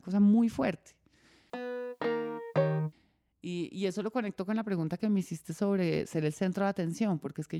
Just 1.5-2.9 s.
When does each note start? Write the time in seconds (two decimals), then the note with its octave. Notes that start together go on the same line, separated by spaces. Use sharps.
1.53 B3
2.01 D#3 A#3 A#4
2.56 D#3 G4 A#4 C#5